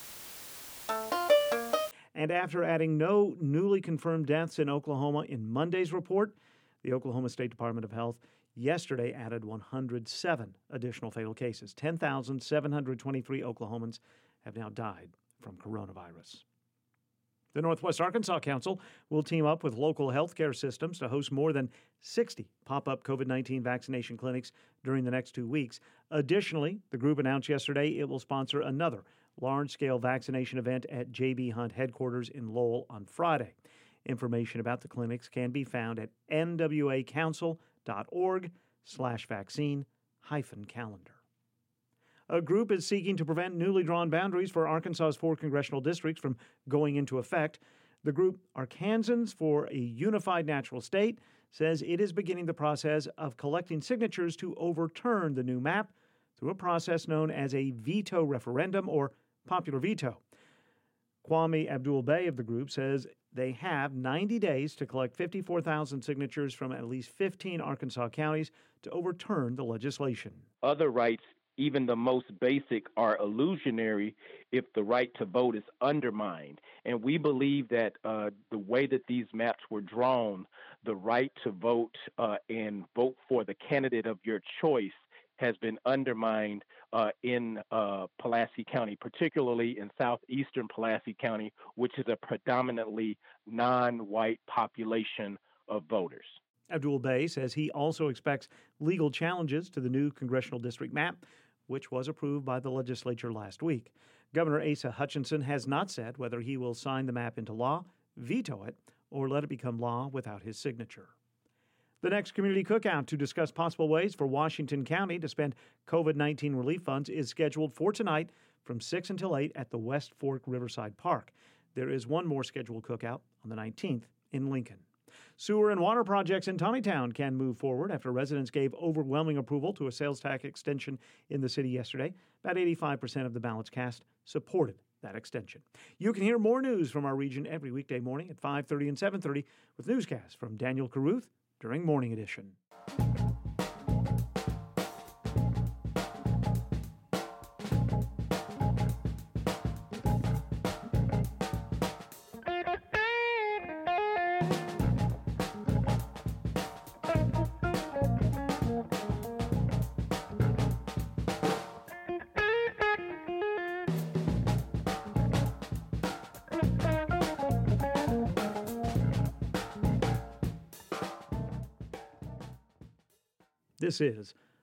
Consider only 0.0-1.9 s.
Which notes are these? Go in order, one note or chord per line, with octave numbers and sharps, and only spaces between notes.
A3
F4
D5
A#3
D#5